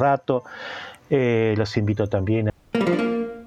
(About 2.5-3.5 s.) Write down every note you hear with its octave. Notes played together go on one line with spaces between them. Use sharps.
A#3
G3
F3
D4
A#3